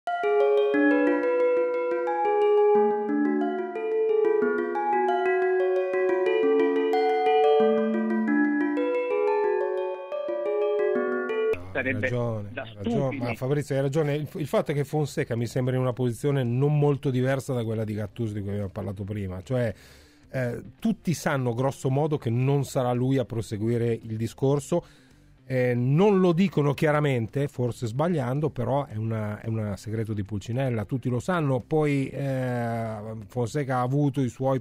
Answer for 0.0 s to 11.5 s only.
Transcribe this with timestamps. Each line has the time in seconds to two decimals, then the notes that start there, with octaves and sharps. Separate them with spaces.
0.07 F5
0.23 G#4
0.40 C#5
0.57 C#5
0.74 D4
0.91 B4
1.07 F4
1.23 B4
1.40 B4
1.57 F4
1.74 B4
1.91 F4
2.07 G#5
2.25 G#4
2.42 G#4
2.57 G#5
2.75 A3
2.91 A3
3.09 D4
3.25 F#4
3.41 F5
3.59 F4
3.75 A4
3.92 A4
4.09 G#4
4.25 F4
4.42 B3
4.58 F4
4.75 G#5
4.93 F#4
5.09 F5
5.26 F#4
5.42 F#4
5.60 C#5
5.76 C#5
5.93 F#4
6.09 F4
6.26 A4
6.43 C#4
6.60 F4
6.76 A4
6.93 F#5
7.10 F#5
7.26 A4
7.44 D5
7.60 A3
7.78 A3
7.94 F4
8.10 F4
8.28 D4
8.45 D4
8.61 F4
8.77 B4
8.95 B4
9.11 G#4
9.27 A5
9.44 F#4
9.61 C#5
9.77 C#5
9.95 C#5
10.12 D5
10.28 F4
10.46 G#4
10.62 D5
10.79 F#4
10.95 B3
11.12 B3
11.29 A4